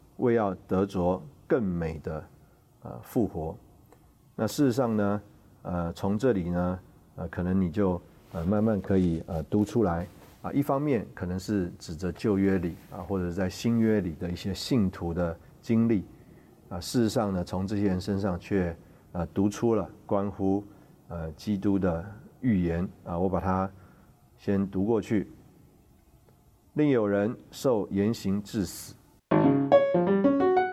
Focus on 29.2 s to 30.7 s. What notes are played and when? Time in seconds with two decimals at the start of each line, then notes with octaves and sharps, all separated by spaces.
29.31 G#1
29.44 C#3
29.72 C#5
29.94 F3
30.07 G3
30.24 C#4
30.40 F#4
30.57 F#5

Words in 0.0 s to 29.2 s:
为要得着更美的呃复活。那事实上呢，呃，从这里呢，呃，可能你就呃慢慢可以呃读出来啊，一方面可能是指着旧约里啊，或者在新约里的一些信徒的经历。啊，事实上呢，从这些人身上却呃读出了关乎呃基督的预言啊，我把它先读过去。另有人受严刑致死，